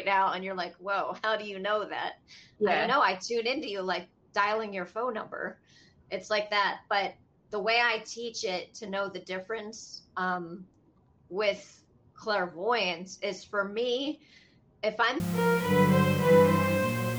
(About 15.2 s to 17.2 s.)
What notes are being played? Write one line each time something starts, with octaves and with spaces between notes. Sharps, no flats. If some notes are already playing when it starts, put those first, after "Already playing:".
Already playing: G#2 F3
A#4
G2 D3 F#3 B4
C5
G2 E3 B4
C5
A#2 F#3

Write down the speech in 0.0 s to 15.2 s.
now. And you're like, whoa, how do you know that? Yeah. I know I tune into you like dialing your phone number. It's like that. But the way I teach it to know the difference um, with clairvoyance is for me, if I'm